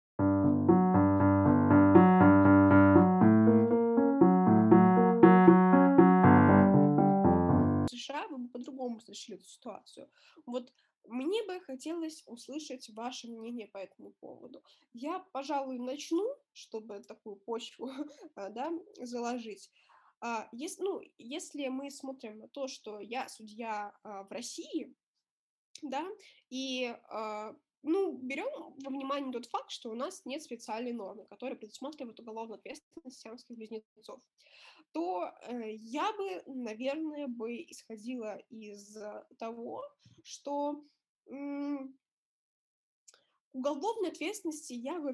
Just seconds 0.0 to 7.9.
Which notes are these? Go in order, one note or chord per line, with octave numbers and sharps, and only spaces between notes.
G2
G1
F#3
G2
G2
G1
G2
F#3
G2
G2
G2
F#3
A2
A#3
A#3
C#4
F#3
A2
F#3
A#3
F#3
F#3
C#4
F#3
G1
G3
D3
G3
F2
G1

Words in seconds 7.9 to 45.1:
США, вы бы по-другому разрешили эту ситуацию. Вот мне бы хотелось услышать ваше мнение по этому поводу. Я, пожалуй, начну, чтобы такую почву да, заложить. А, если, ну, если мы смотрим на то, что я судья в России, да, и ну, берем во внимание тот факт, что у нас нет специальной нормы, которая предусматривает уголовную ответственность сиамских близнецов, то э, я бы, наверное, бы исходила из того, что м- уголовной ответственности я бы